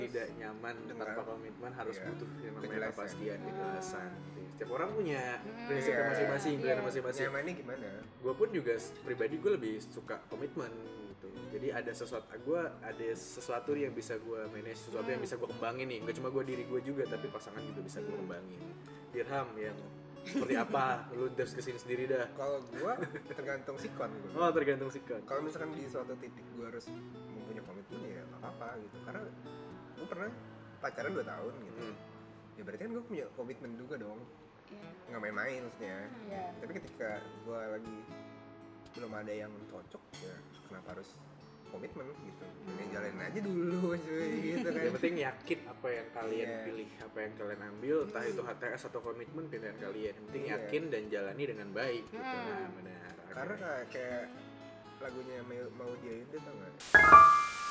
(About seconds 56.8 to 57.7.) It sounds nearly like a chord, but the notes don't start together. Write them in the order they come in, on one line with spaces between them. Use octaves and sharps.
G#6 C7 D#6 F6 D6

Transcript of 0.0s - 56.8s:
tidak nyaman Dengan- tanpa komitmen harus iya, butuh yang namanya kejelasan. kepastian, kejelasan. Setiap orang punya Hmm. prinsipnya Iya. masing-masing, pilihan Iya. masing-masing nyamannya gimana gue pun juga pribadi gue lebih suka komitmen gitu jadi ada sesuatu gue ada sesuatu yang bisa gue manage sesuatu yang bisa gue kembangin nih. Gak cuma gue diri gue juga tapi pasangan juga bisa gue kembangin. Dirham yang seperti apa? Lu harus ke sini sendiri dah. Kalau gua tergantung sikon gua. Oh tergantung sikap kalau misalkan di suatu titik gue harus mempunyai komitmen ya nggak apa-apa gitu. Karena gue pernah pacaran 2 tahun gitu. Hmm. ya berarti kan gue punya komitmen juga dong. Iya. nggak main-main maksudnya. Iya. tapi ketika gue lagi belum ada yang cocok ya kenapa harus komitmen gitu. Ini jalanin aja dulu cuy gitu kan. Yang penting yakin apa yang kalian Iya. pilih apa yang kalian ambil entah itu HTS atau komitmen pilihan kalian. Yang penting Iya. yakin dan jalani dengan baik gitu. Hmm. nah benar. Karena kayak, kayak lagunya mau, mau dia itu tau nggak?